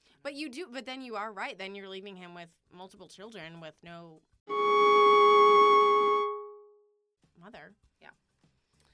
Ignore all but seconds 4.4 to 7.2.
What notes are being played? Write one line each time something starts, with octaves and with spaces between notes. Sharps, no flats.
G#4 C#6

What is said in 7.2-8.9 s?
mother. Yeah.